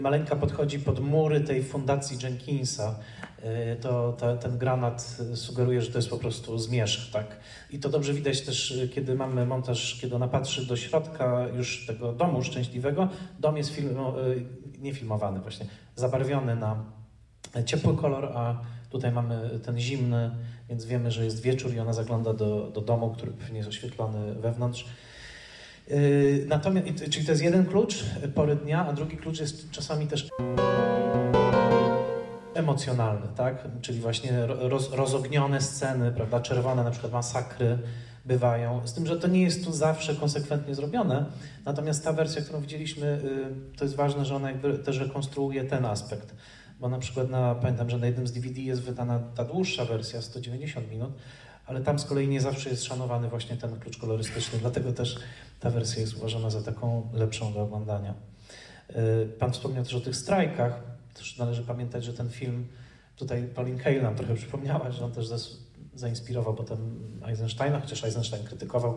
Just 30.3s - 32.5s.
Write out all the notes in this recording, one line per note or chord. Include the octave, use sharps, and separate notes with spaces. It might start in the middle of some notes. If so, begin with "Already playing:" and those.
Already playing: C5
B2
G3 B4 C#5
A#3
B2
B2
G3 A4 B4
A#3 A#4 C5
B2 A#4 C5